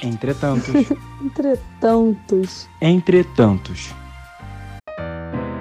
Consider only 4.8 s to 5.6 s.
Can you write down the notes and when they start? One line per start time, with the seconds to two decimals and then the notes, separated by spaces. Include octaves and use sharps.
4.87 D#5
4.98 E2 D5
5.33 C3 E3 G#3 B3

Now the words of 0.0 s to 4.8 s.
Entretantos. Entretantos.